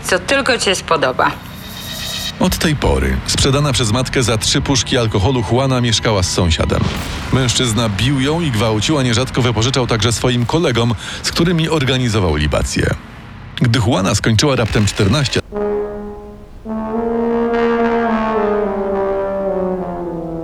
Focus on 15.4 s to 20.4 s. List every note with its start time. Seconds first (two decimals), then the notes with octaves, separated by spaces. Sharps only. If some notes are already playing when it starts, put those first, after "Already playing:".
15.52 G#3
16.65 A3
16.93 A#3
17.50 A#3
17.79 A#3
18.07 A3
18.35 G#3
18.63 G3
18.92 G3
19.48 F#3
19.76 F3
20.04 E3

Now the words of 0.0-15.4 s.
co tylko cię spodoba. Od tej pory, sprzedana przez matkę za trzy puszki alkoholu, Juana mieszkała z sąsiadem. Mężczyzna bił ją i gwałcił, a nierzadko wypożyczał także swoim kolegom, z którymi organizował libację. Gdy Juana skończyła raptem 14